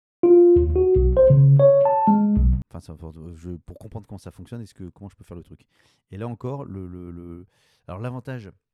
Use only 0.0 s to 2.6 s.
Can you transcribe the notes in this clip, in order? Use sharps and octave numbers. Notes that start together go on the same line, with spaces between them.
F4
D#2
F#4
B1
C5
C#3
C#5
A5
G#3
B1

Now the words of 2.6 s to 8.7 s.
Enfin, ça, je, pour comprendre comment ça fonctionne et ce que, comment je peux faire le truc. Et là encore, le, le, alors l'avantage